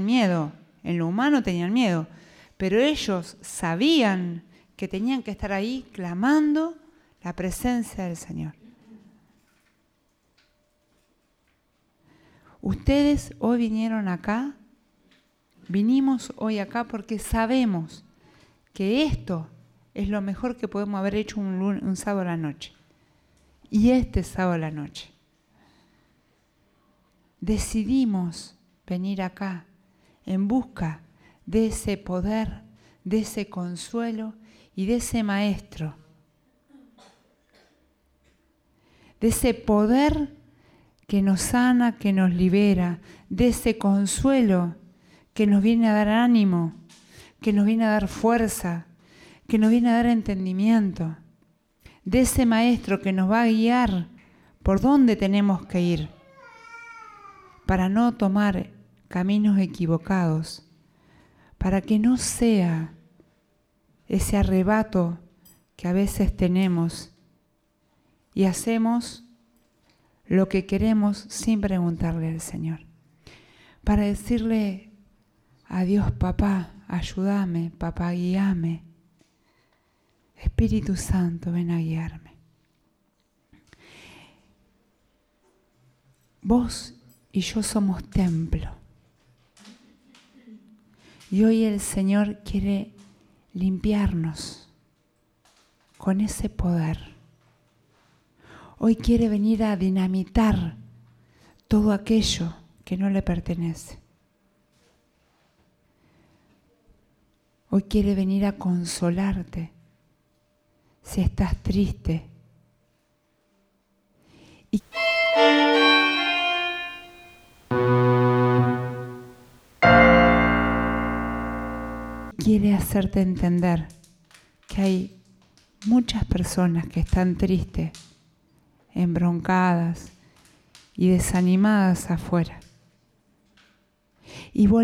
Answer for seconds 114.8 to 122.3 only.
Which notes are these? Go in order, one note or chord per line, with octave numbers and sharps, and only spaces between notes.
E5 C6
D4 A#4
F#4 G5
F4
B2
A#1 C5 F5 C7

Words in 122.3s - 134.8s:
quiere hacerte entender que hay muchas personas que están tristes, embroncadas y desanimadas afuera. Y vos